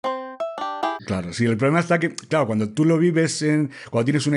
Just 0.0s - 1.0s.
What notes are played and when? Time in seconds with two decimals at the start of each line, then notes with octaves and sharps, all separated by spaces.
0.04 C4 C5
0.40 E5
0.58 D4 G4
0.83 E4 G4 G#4 G5